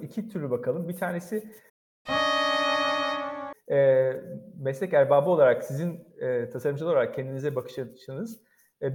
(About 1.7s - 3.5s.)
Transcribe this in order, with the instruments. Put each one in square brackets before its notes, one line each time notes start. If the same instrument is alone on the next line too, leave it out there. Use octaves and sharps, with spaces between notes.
[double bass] C#4 D4 [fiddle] D#5